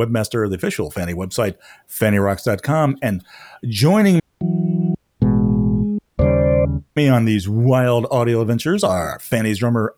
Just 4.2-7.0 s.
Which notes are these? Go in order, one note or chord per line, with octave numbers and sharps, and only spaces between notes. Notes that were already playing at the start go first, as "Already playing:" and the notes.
E3 F#3
A1 B2 G#3
D#2 C#3 G3 C5 D5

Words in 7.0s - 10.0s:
me on these wild audio adventures are Fanny's drummer